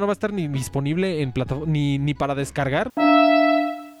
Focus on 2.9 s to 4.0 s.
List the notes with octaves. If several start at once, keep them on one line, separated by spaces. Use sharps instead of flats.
D4 E5 F5 A#5